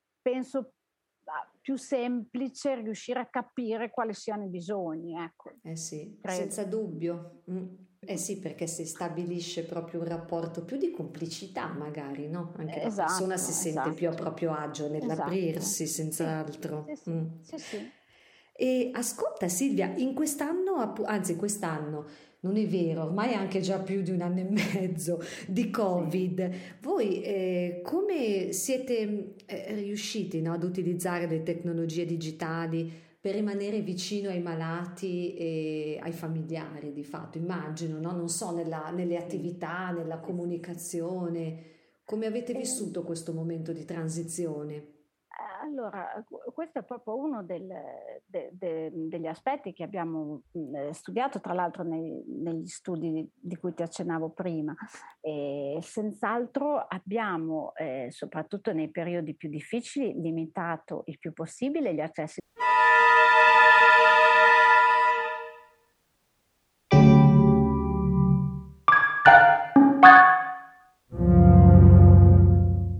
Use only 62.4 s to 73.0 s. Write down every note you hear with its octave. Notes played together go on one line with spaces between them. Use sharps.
A#4 D#5 A5 B5
D2 C#3 F#3 G4 B5 D6
D6 G#6
F5 G5 A#5 F#6 A6
C#4
F#5 C#6 D#6 F#6 G#6 A6
C#2 F#2 B2 F3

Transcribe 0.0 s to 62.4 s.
penso, più semplice riuscire a capire quali siano i bisogni. Ecco. Eh sì, Credo. senza dubbio. Mm. Eh sì, perché si stabilisce proprio un rapporto più di complicità, magari, no? Anche esatto, la persona si sente esatto. più a proprio agio nell'aprirsi, esatto. senz'altro. Sì, sì, mm. sì, sì. E ascolta Silvia, in quest'anno, anzi quest'anno, non è vero, ormai è anche già più di un anno e mezzo di Covid. Voi eh, come siete eh, riusciti no, ad utilizzare le tecnologie digitali per rimanere vicino ai malati e ai familiari di fatto? Immagino, no? non so, nella, nelle attività, nella comunicazione. Come avete eh, vissuto questo momento di transizione? Allora, questo è proprio uno del, de, de, degli aspetti che abbiamo eh, studiato, tra l'altro nei, negli studi di cui ti accennavo prima. E senz'altro abbiamo, eh, soprattutto nei periodi più difficili, limitato il più possibile gli accessi